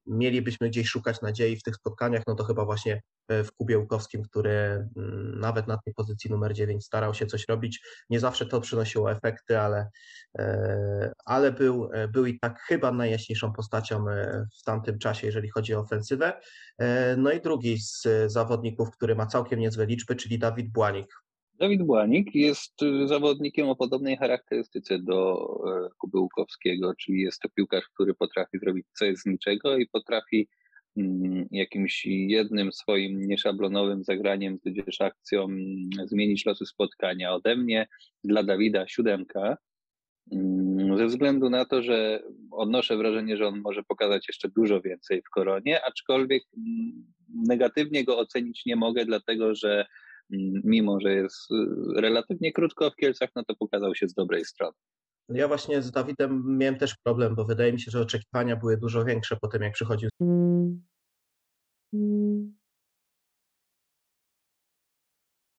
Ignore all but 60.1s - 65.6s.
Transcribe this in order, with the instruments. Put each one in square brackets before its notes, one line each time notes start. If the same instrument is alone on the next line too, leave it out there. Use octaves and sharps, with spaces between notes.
[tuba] F3
G#3